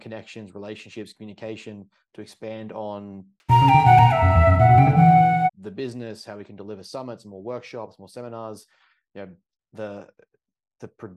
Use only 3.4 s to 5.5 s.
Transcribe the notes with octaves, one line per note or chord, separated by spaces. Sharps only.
B2 A#5
C#3
G5
D3
B2 F#5
A#2 A#5
E5
F#2
E2
F#2
A#2 F#5
B2
C#3 G5
D3
E3 F#5